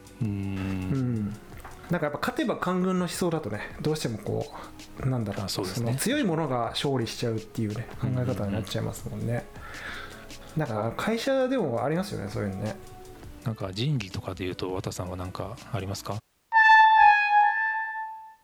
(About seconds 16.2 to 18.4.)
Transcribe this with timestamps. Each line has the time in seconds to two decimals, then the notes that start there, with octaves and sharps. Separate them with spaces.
16.54 A5
16.98 G#5
17.42 A5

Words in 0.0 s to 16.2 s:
ううん。ん。なんかやっぱ勝てば官軍の思想だとねどうしてもこうなんだろうあそうですね。の強いものが勝利しちゃうっていうね考え方になっちゃいますもんね、なんか会社でもありますよねそういうのね。なんか仁義とかでいうと綿さんは何かありますか？